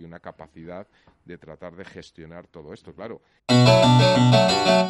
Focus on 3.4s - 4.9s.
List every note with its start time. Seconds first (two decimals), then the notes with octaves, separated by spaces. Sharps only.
3.49 B2 F#4
3.66 F#3 A3 E4
3.83 B2 D4
3.99 F#3 A3
4.15 B2
4.32 F#3 A3
4.48 G2 F#4
4.65 F#3 A3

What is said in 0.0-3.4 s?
y una capacidad de tratar de gestionar todo esto. Claro,